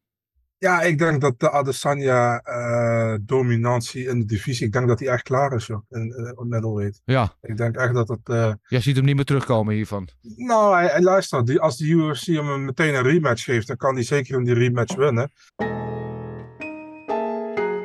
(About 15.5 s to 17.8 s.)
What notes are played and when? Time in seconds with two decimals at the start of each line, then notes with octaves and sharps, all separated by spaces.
15.59 E1 G#3 A4 G#5 A#6
16.60 D#4 D#7
17.08 A#3 G#4 A4 E5 G#5 A5
17.57 F#3 G#4 A#5 F#6 C7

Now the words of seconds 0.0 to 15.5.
Ja, ik denk dat de Adesanya-dominantie in de divisie, ik denk dat die echt klaar is, joh, in, in, op middleweight. Ja, Ik denk echt dat het... eh, jij ziet hem niet meer terugkomen hiervan. nou, hij, hij luistert, die, als de UFC hem meteen een rematch geeft, dan kan hij zeker in die rematch winnen.